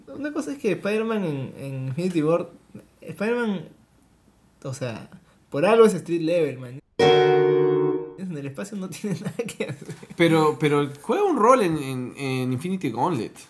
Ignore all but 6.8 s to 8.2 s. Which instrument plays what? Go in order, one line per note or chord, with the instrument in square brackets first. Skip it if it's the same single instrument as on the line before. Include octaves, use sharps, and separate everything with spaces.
[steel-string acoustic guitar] D3 D#3 F#4 A#4